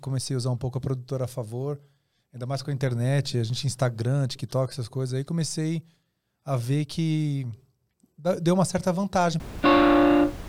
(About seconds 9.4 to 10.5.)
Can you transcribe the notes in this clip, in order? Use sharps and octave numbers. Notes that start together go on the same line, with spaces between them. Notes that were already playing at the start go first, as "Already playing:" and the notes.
D4 F4 C#5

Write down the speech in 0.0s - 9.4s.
comecei a usar um pouco a produtora a favor, ainda mais com a internet, a gente Instagram, TikTok, essas coisas. Aí comecei a ver que deu uma certa vantagem